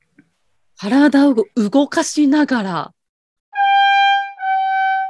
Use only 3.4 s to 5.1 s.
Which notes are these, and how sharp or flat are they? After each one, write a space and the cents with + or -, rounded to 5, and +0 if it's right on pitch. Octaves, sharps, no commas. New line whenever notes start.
G5 +25
G5 -35